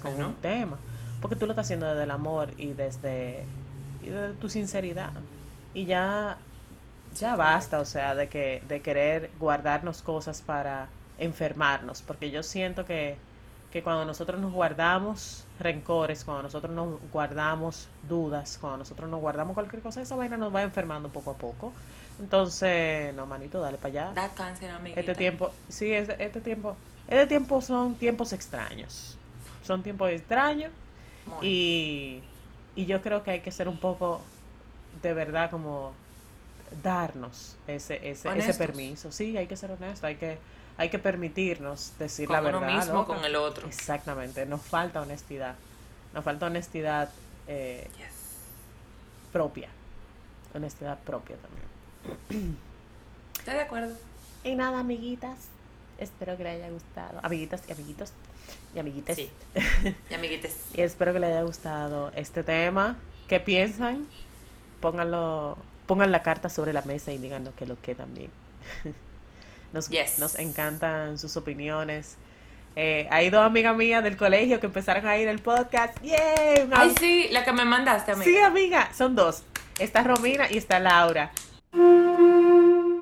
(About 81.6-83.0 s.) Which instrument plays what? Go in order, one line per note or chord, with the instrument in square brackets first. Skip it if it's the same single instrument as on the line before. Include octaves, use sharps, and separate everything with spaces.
[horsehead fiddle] F4
F4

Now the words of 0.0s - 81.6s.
con un tema, porque tú lo estás haciendo desde el amor y desde, y desde tu sinceridad. Y ya ya basta, o sea, de que de querer guardarnos cosas para enfermarnos, porque yo siento que que cuando nosotros nos guardamos rencores, cuando nosotros nos guardamos dudas, cuando nosotros nos guardamos cualquier cosa, esa vaina nos va enfermando poco a poco. Entonces, no, manito, dale para allá. Da cáncer, amiguita. Este tiempo, sí, este, este tiempo, este tiempo son tiempos extraños. Son tiempos extraños. Y, y yo creo que hay que ser un poco, de verdad, como darnos ese, ese, ese permiso. Sí, hay que ser honesto, hay que, hay que permitirnos decir la verdad. Con uno mismo, con el otro. Exactamente, nos falta honestidad. Nos falta honestidad eh, propia. Honestidad propia también. Estoy de acuerdo. Y nada, amiguitas. Espero que les haya gustado. Amiguitas y amiguitos. Y amiguites. Sí. Y amiguites. y espero que les haya gustado este tema. ¿Qué piensan? Pónganlo, pongan la carta sobre la mesa y díganos que lo que también. nos, nos encantan sus opiniones. Eh, hay dos amigas mías del colegio que empezaron a ir al podcast. ¡Yay! Ay, sí, la que me mandaste, amiga. Sí, amiga, son dos. Está Romina y está Laura.